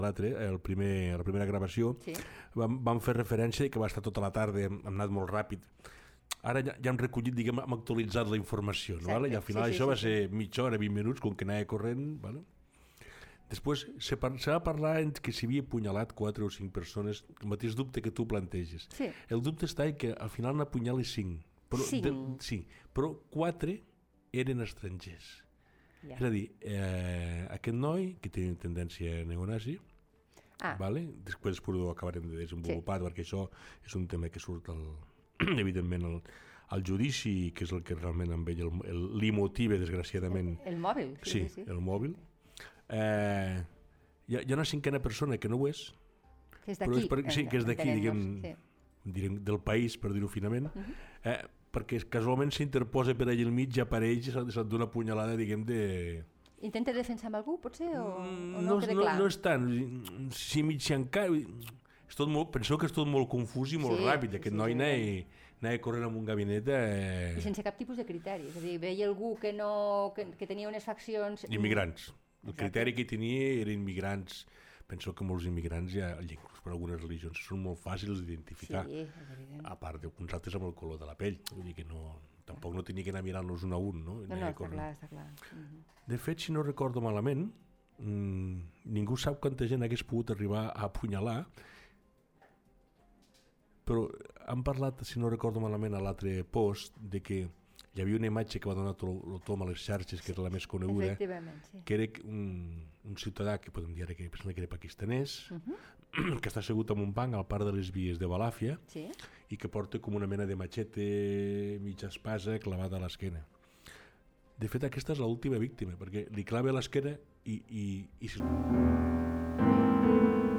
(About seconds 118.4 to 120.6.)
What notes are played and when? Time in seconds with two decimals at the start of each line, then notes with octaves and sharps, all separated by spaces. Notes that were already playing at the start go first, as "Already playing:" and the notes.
Already playing: E2 B2 C4 D4
118.69 E2 B2
119.58 G#2 E3 A#3 C4
120.03 A3 B3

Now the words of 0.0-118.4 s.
l'altre, el primer, la primera gravació, sí. vam, vam fer referència que va estar tota la tarda, hem, hem anat molt ràpid. Ara ja, ja hem recollit, diguem, hem actualitzat la informació, no? Vale? i al final sí, sí, això sí, va ser mitja hora, 20 minuts, com que anava corrent. Vale? Després se, par se va parlar que s'hi havia apunyalat 4 o 5 persones, el mateix dubte que tu planteges. Sí. El dubte està que al final n'apunyali 5. Però, 5? De, sí, però 4 eren estrangers. Ja. És a dir, eh, aquest noi, que té tendència neonazi, ah. vale? després, ho acabarem de desenvolupar, sí. perquè això és un tema que surt, el, evidentment, el, el judici, que és el que realment amb ell el, el, li motiva, desgraciadament. El, el mòbil. Sí, sí, sí, el mòbil. Eh, hi, ha, hi ha una cinquena persona que no ho és, que és d'aquí. Sí, que és d'aquí, diguem, sí. diguem, del país, per dir-ho finament, uh -huh. eh, perquè casualment s'interposa per allà al mig i apareix i se't dona punyalada, diguem, de... Intenta defensar amb algú, potser, o, mm, o no, no queda clar? No, no és tant, si mig encara... És tot molt, penseu que és tot molt confús i molt sí, ràpid. Aquest sí, noi sí, anava, anava corrent amb un gabinet... Eh... I sense cap tipus de criteri. És a dir, veia algú que, no, que, que tenia unes faccions... Immigrants. El Exacte. criteri que tenia eren immigrants penso que molts immigrants ja, inclús per algunes religions, són molt fàcils d'identificar. Sí, a part d'uns altres amb el color de la pell. Vull dir que no, tampoc no tenia que anar mirant-los un a un. No, no, no està clar, està clar. Uh -huh. De fet, si no recordo malament, mmm, ningú sap quanta gent hagués pogut arribar a apunyalar, però han parlat, si no recordo malament, a l'altre post, de que hi havia una imatge que va donar el tom a les xarxes, que era la més coneguda, sí. que era un, un ciutadà que podem dir que, que era pakistanès, uh -huh. que està assegut en un banc al parc de les vies de Balàfia sí. i que porta com una mena de machete mitja espasa clavada a l'esquena. De fet, aquesta és l'última víctima, perquè li clava a l'esquena i, i, i si